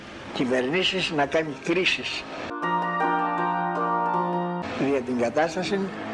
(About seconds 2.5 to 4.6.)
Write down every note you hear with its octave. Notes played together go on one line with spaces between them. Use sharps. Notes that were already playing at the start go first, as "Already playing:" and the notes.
Already playing: A#3 D4 F4
F3 A#5
A#5
A#3 D4 F4 G5
A5
F3 A#5
A#3 D4 F4
A5
F3 A#5
A#5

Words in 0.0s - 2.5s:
κυβερνήσεις να κάνει κρίσεις